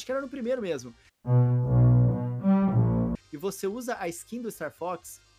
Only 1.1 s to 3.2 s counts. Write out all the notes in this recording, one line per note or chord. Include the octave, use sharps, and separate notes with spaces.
B2
B1
B2
G3
A#1